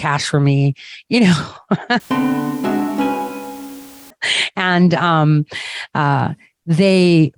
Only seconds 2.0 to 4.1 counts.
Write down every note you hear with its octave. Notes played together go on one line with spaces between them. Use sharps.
D3 B3 C4 A4 C6
G#3 D4 F#4 E5
C#4 B4 G#5